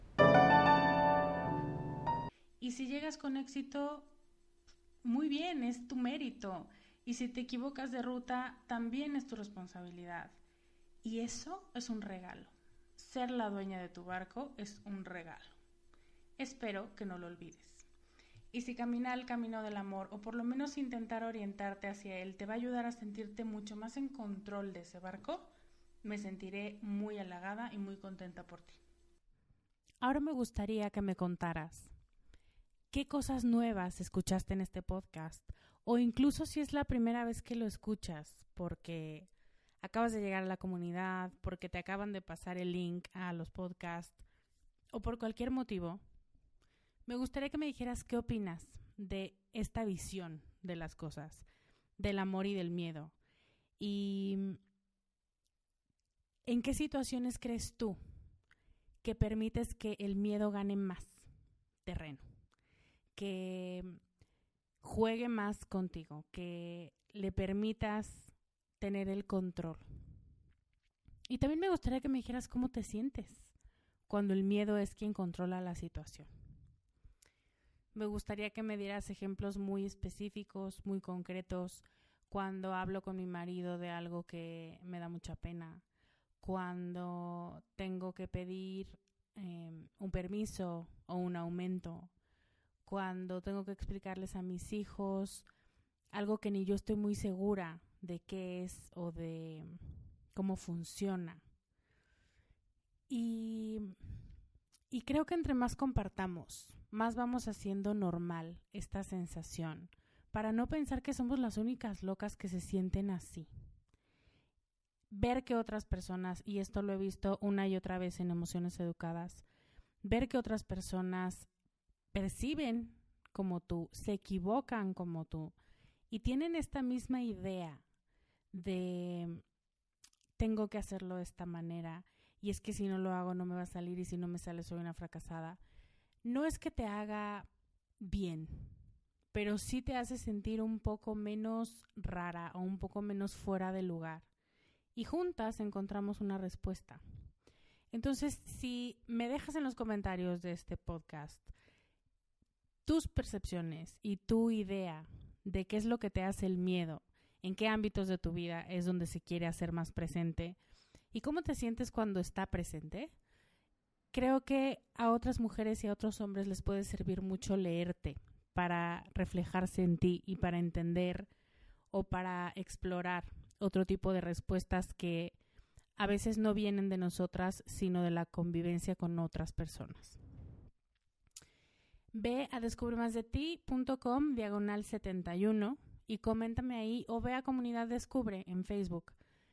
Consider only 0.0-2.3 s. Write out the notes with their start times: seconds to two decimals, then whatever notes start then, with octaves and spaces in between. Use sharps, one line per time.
0.19 F2 C#3 E3 A3 C4 D5
0.34 F#5
0.50 A5
0.66 A5
1.44 E1 D2 D3
2.07 A#5